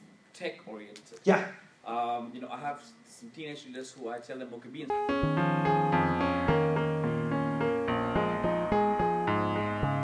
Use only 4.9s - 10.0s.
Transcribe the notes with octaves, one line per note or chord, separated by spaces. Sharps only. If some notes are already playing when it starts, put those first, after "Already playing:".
Already playing: G#4
C#4
D#3
F3
G#4
F2
C#4
D#3 A#3
A#3
A#2
C#4
A#3
A#1
F3 G#3
F3 D#4
G#3 G#4
F3 G#4
G#2
G#3
C#3